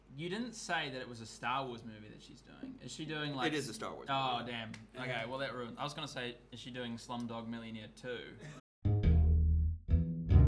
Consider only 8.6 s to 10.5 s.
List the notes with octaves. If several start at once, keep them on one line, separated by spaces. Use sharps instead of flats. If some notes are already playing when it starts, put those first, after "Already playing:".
G#2
E1 D#2
A#1 E2
C#2 F#2 B2 D3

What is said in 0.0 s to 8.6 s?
You didn't say that it was a Star Wars movie that she's doing. Is she doing like? it is a Star Wars. Oh movie. damn. Okay, well that ruined. I was gonna say, is she doing Slumdog Millionaire too?